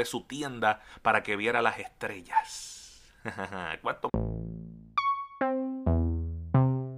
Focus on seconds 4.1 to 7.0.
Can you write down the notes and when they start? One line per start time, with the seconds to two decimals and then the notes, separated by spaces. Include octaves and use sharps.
4.14 A1
4.98 C#6
5.41 C4
5.86 E2
6.54 C3